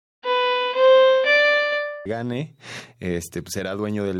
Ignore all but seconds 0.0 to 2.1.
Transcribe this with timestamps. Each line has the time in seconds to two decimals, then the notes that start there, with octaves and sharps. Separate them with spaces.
0.25 B4
0.75 C5
1.26 D5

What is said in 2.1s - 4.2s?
gane, este, pues será dueño del